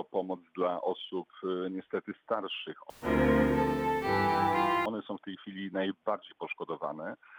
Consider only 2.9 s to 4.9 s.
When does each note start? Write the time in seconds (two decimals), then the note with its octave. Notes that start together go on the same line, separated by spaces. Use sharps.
3.03 D2 C3 F3 A#4
3.53 A4
4.03 G2 E3 G4
4.52 F4